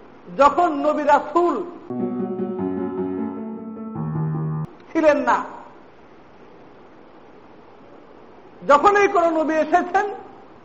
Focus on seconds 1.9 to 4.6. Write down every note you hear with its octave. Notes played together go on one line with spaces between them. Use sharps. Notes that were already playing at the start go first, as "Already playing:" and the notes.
Already playing: B2
F#3
F#3
F#3
F#2
F#3
F#2
A3
A3
A3
A3
D#2
D#2
D#2